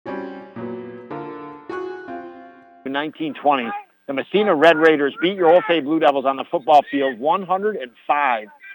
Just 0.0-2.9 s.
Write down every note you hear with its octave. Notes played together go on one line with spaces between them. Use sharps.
G3 C4 C#4 F#4
A#2 F#3 B3
D3 F4 A4 A#4
F#4 G#4 G#5 C#6 F#6
C4 F4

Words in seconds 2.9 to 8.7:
and 1920, the Massena Red Raiders beat your Old OFA Blue Devils on the football field 105